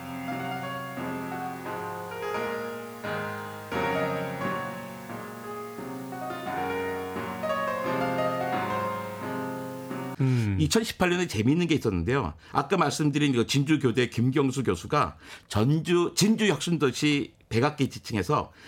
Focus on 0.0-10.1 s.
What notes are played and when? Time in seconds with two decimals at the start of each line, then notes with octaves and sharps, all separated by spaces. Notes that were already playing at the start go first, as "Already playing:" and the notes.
Already playing: F2 C3 F#3 F5
0.28 C3 F#3 F5
0.40 F#5
0.51 F5
0.63 C#5
0.97 F2 C3 F3 G#3
1.32 F#4
1.65 G#2 F3 G#3
2.11 A#4
2.22 G#4
2.34 A#2 G#3 A#4
3.04 G#2 D#3 G#3
3.72 F2 C#3 F#3 A#4
3.83 A#4
3.95 D#5
4.41 A#2 F#3 C#5
5.09 A#2 G#3
5.44 G#4
5.78 C3 F#3
6.12 F#4
6.21 D#4
6.30 F4
6.46 F#2 D#3 G#3 F#4
6.58 A#4
6.70 A#4
7.16 A#2 F#3
7.43 D#5
7.49 C#5
7.68 C5
7.84 C3 F3 G#3
8.01 F5
8.18 D#5
8.41 F#4
8.52 G#2 F#3 F4
8.70 C5
9.21 C3 F3 G#3
9.90 C3 F#3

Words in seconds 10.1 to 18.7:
2018년에 재미있는 게 있었는데요. 아까 말씀드린 그 진주 교대 김경수 교수가 전주 진주 혁신도시 백악기 지층에서